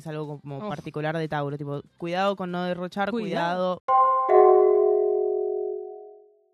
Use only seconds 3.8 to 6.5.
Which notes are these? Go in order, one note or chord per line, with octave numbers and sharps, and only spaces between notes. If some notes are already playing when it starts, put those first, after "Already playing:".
C5 G5 C6
F#4 G#4 D#5 E5 F#5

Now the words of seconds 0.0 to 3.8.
es algo como Uf. particular de Tauro. Tipo, cuidado con no derrochar, Cuidado.